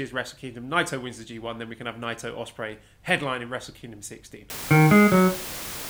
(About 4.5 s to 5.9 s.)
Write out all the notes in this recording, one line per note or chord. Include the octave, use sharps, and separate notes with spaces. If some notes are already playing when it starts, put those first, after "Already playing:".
D#3
G#3
F#3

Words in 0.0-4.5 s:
year's Wrestle Kingdom. Naito wins the G1, then we can have Naito Ospreay headline in Wrestle Kingdom 16.